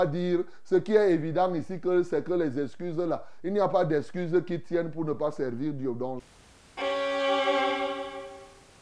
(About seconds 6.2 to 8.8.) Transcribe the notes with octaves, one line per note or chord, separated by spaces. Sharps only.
C#4 G4